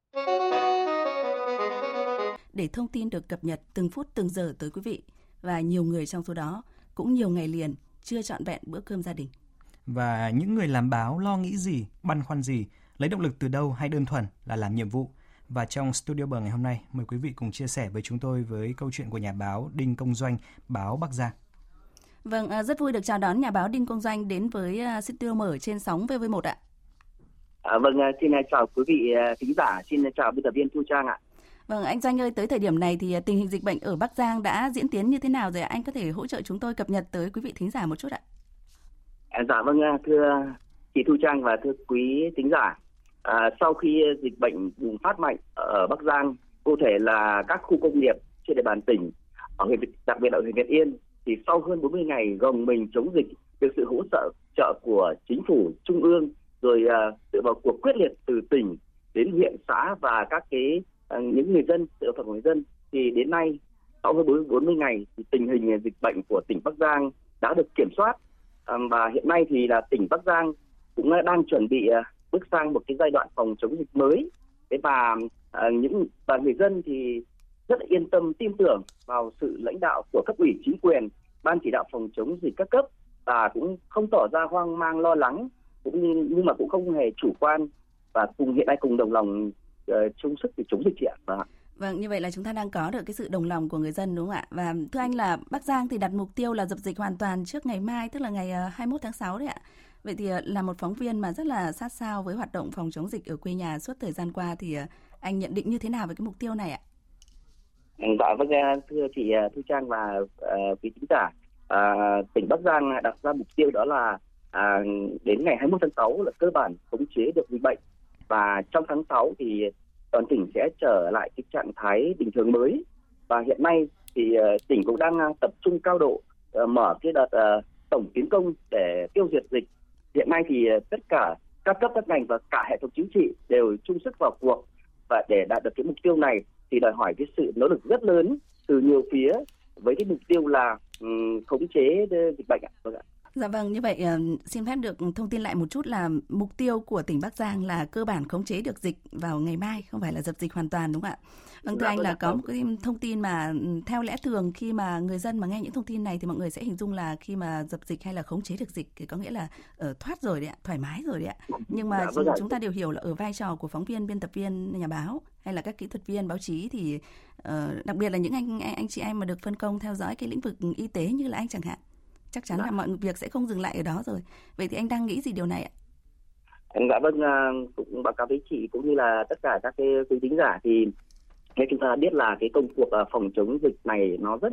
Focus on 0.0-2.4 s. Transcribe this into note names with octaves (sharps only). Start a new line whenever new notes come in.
C#4
F#4
F#4
B3 D#4 F#4
D#4
C#4
B3
B3
B3
G#3
B3
C#4
B3
B3
G#3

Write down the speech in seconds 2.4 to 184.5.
để thông tin được cập nhật từng phút từng giờ tới quý vị. Và nhiều người trong số đó cũng nhiều ngày liền chưa trọn vẹn bữa cơm gia đình. Và những người làm báo lo nghĩ gì, băn khoăn gì, lấy động lực từ đâu hay đơn thuần là làm nhiệm vụ. Và trong studio bờ ngày hôm nay, mời quý vị cùng chia sẻ với chúng tôi với câu chuyện của nhà báo Đinh Công Doanh, báo Bắc Giang. Vâng, à, rất vui được chào đón nhà báo Đinh Công Doanh đến với à, studio mở trên sóng VV1 ạ. À, vâng, à, xin chào quý vị thính giả, xin chào biên tập viên Thu Trang ạ. Vâng, anh Doanh ơi, tới thời điểm này thì tình hình dịch bệnh ở Bắc Giang đã diễn tiến như thế nào rồi ạ? Anh có thể hỗ trợ chúng tôi cập nhật tới quý vị thính giả một chút ạ? À, dạ vâng, thưa chị Thu Trang và thưa quý thính giả. À, sau khi dịch bệnh bùng phát mạnh ở Bắc Giang, cụ thể là các khu công nghiệp trên địa bàn tỉnh, ở huyện đặc biệt là ở huyện Việt Yên, thì sau hơn 40 ngày gồng mình chống dịch, được sự hỗ trợ trợ của chính phủ trung ương, rồi uh, sự vào cuộc quyết liệt từ tỉnh đến huyện xã và các cái uh, những người dân, sự phần người dân, thì đến nay sau hơn 40 ngày thì tình hình dịch bệnh của tỉnh Bắc Giang đã được kiểm soát. Uh, và hiện nay thì là tỉnh Bắc Giang cũng đang chuẩn bị bước sang một cái giai đoạn phòng chống dịch mới thế và uh, những và người dân thì rất là yên tâm tin tưởng vào sự lãnh đạo của cấp ủy chính quyền ban chỉ đạo phòng chống dịch các cấp và cũng không tỏ ra hoang mang lo lắng cũng như nhưng mà cũng không hề chủ quan và cùng hiện nay cùng đồng lòng uh, chung sức để chống dịch chị ạ. Vâng. Vâng, như vậy là chúng ta đang có được cái sự đồng lòng của người dân đúng không ạ? Và thưa anh là Bắc Giang thì đặt mục tiêu là dập dịch hoàn toàn trước ngày mai, tức là ngày ờ, 21 tháng 6 đấy ạ. Vậy thì ờ, là một phóng viên mà rất là sát sao với hoạt động phòng chống dịch ở quê nhà suốt thời gian qua thì ờ, anh nhận định như thế nào về cái mục tiêu này ạ? Ừ, dạ vâng thưa chị Thu Trang và uh, quý khán giả, uh, tỉnh Bắc Giang đặt ra mục tiêu đó là uh, đến ngày 21 tháng 6 là cơ bản khống chế được dịch bệnh và trong tháng 6 thì toàn tỉnh sẽ trở lại cái trạng thái bình thường mới và hiện nay thì uh, tỉnh cũng đang ờ, tập trung cao độ uh, mở cái đợt uh, tổng tiến công để tiêu diệt dịch hiện nay thì tất cả các cấp các ngành và cả hệ thống chính trị đều chung sức vào cuộc và để đạt được cái mục tiêu này thì đòi hỏi cái sự nỗ lực rất lớn từ nhiều phía với cái mục tiêu là um, khống chế dịch bệnh ạ. Vâng ạ. Dạ vâng, như vậy ờ, xin phép được thông tin lại một chút là mục tiêu của tỉnh Bắc Giang là cơ bản khống chế được dịch vào ngày mai, không phải là dập dịch hoàn toàn đúng không ạ? Vâng, thưa dạ, anh vâng là có một cái thông tin mà ừ, theo lẽ thường khi mà người dân mà nghe những thông tin này thì mọi người sẽ hình dung là khi mà dập dịch hay là khống chế được dịch thì có nghĩa là ở ờ, thoát rồi đấy ạ, thoải mái rồi đấy ạ. Nhưng mà dạ, vâng chúng ta đều hiểu là ở vai trò của phóng viên, biên tập viên, nhà báo hay là các kỹ thuật viên báo chí thì uh, đặc biệt là những anh anh chị em mà được phân công theo dõi cái lĩnh vực y tế như là anh chẳng hạn chắc chắn dạ. là mọi việc sẽ không dừng lại ở đó rồi. Vậy thì anh đang nghĩ gì điều này ạ? Dạ vâng à, cũng báo cáo với chị cũng như là tất cả các cái quý thính giả thì nghe chúng ta biết là cái công cuộc à, phòng chống dịch này nó rất